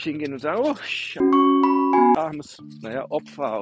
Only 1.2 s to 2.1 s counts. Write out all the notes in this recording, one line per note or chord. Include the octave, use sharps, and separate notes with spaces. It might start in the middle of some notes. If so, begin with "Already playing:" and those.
Already playing: C#4 F#4
C#6
B5
B3 F#4 G#5